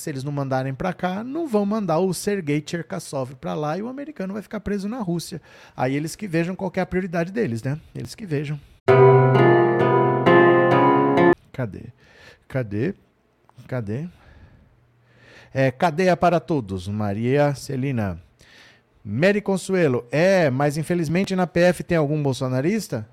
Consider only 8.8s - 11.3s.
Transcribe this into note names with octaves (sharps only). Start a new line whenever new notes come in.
C3 B3
F3 G#3 A#3
C3 B3
F3 G#3 C4
C#3 B3
F3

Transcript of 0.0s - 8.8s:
se eles não mandarem para cá, não vão mandar o Sergei Cherkasov para lá e o americano vai ficar preso na Rússia. Aí eles que vejam qual é a prioridade deles, né? Eles que vejam.